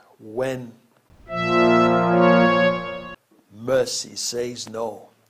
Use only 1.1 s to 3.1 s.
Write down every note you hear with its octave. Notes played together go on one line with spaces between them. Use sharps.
A#2 F3 E5
C#5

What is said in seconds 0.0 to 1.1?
when